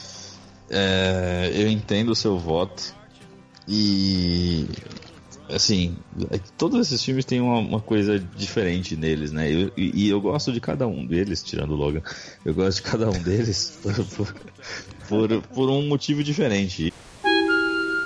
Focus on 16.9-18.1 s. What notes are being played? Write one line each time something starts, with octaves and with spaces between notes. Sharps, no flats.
E4 F#4 G4 G#5
F6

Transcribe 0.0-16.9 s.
é, eu entendo o seu voto e assim, é todos esses filmes têm uma, uma coisa diferente neles, né? Eu, e, e, eu gosto de cada um deles, tirando o Logan, eu gosto de cada um deles por, por, por, por um motivo diferente.